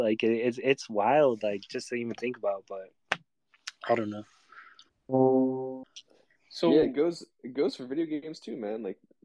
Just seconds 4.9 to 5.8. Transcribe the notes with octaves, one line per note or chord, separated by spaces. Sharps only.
C3